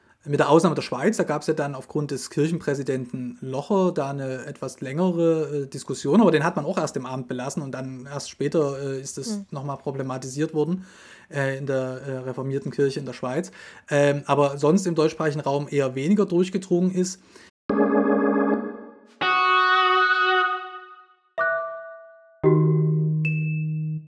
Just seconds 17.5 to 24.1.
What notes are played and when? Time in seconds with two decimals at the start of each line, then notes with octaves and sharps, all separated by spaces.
17.70 G#3 A#3 C#4 D4 G#4
19.22 F#4 D#6
21.38 E5 D6 F#6
22.44 D#3 F#4 G4
23.25 E7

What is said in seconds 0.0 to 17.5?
mit der Ausnahme der Schweiz, da gab es ja dann aufgrund des Kirchenpräsidenten Locher da eine etwas längere äh, Diskussion, aber den hat man auch erst im Amt belassen und dann erst später äh, ist das mhm. nochmal problematisiert worden äh, in der äh, reformierten Kirche in der Schweiz. Ähm, aber sonst im deutschsprachigen Raum eher weniger durchgedrungen ist